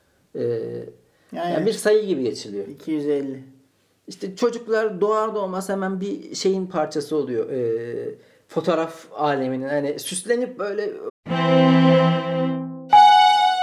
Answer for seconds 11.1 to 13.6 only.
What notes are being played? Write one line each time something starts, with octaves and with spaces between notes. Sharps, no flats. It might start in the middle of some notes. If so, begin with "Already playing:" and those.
E3 C4
F#5 G#5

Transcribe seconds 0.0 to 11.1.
E, Yani- yani bir sayı gibi geçiliyor. 250. İşte çocuklar doğar doğmaz hemen bir şeyin parçası oluyor. Ee, fotoğraf aleminin hani süslenip böyle